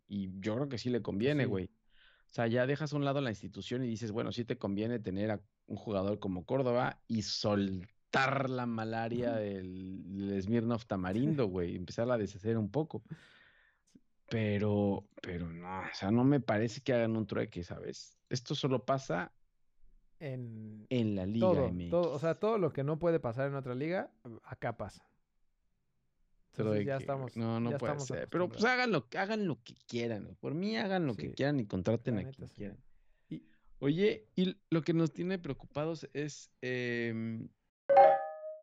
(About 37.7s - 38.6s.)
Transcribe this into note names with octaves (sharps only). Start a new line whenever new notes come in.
C#5
G5
D#5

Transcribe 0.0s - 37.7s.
Y yo creo que sí le conviene, sí. güey. O sea, ya dejas a un lado la institución y dices, bueno, sí te conviene tener a un jugador como Córdoba y soltar la malaria del, del Smirnoff Tamarindo, güey, empezarla a deshacer un poco. Pero, pero no, o sea, no me parece que hagan un trueque, ¿sabes? Esto solo pasa En en la Liga todo, MX. todo, o sea, todo lo que no puede pasar en otra liga, acá pasa. Pero Entonces ya que, estamos, no, no puede ser. Pero pues hagan lo, hagan lo que quieran. Por mí hagan lo que quieran y contraten a quien sí. quieran. Y- Oye, y lo que nos tiene preocupados es, em,